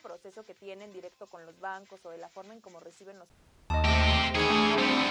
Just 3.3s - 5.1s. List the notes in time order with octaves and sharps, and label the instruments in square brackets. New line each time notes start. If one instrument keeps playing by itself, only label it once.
[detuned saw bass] D#2 [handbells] D#5 A5
[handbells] A3 E6 A#6 [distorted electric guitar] C4 G4
[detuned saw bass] D#3 [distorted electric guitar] E3 G#4 [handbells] G#6 C#7
[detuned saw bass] A3 [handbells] D4
[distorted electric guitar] G3 B3 [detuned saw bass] C4